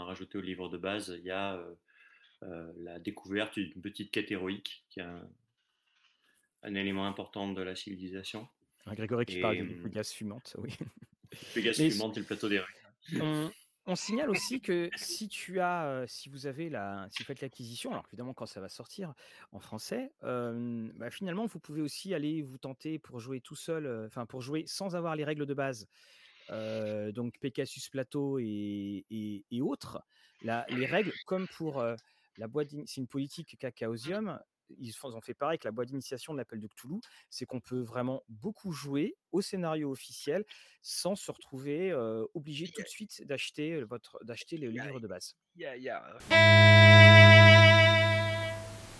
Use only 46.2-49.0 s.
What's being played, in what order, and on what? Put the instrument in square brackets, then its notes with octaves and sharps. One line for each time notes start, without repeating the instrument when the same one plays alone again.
[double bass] G#2 [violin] E4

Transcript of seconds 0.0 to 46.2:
a rajouté au livre de base, il y a la découverte d'une petite quête héroïque qui a un élément important de la civilisation. Un Grégory qui parle de Pégase fumante, oui. Pégase fumante et le plateau des on, on, signale aussi que si tu as, euh, si vous avez la, si vous faites l'acquisition, alors évidemment quand ça va sortir en français, euh, bah, finalement vous pouvez aussi aller vous tenter pour jouer tout seul, euh, enfin pour jouer sans avoir les règles de base. donc Pegasus Plateau et, et, autres, la, les règles comme pour la boîte, c'est une politique cacaosium, ils ont fait pareil avec la boîte d'initiation de l'appel de Cthulhu, c'est qu'on peut vraiment beaucoup jouer au scénario officiel sans se retrouver obligé tout de suite d'acheter votre d'acheter les livres de base. Il y, a,